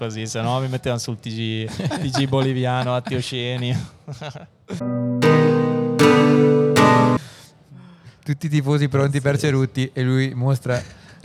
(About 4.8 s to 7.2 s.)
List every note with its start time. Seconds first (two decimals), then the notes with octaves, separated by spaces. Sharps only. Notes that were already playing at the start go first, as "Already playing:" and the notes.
Already playing: B2 G3 B3
5.22 D#3 G#3 B3 D#4
5.99 D3 G3 B3
6.76 B2 G#3 D4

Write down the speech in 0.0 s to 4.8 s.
così, se no mi mettevano sul TG, TG boliviano, atti osceni.